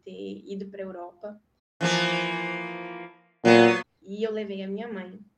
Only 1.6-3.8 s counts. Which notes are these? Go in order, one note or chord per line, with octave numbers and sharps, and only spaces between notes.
E3 F3 A#3
A#2 F#3 B3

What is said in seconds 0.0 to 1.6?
ter ido para a Europa